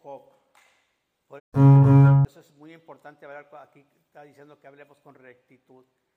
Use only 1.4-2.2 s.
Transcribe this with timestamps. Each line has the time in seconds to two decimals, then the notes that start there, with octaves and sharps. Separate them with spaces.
1.55 C#3
1.84 C#3